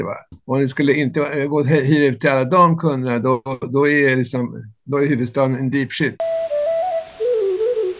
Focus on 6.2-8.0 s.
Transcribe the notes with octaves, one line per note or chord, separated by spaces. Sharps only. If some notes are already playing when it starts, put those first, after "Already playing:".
Already playing: E5
D5
E5
F#5
E5
A4
B4
A4
G4
F#4
A4
B4
A4
F#4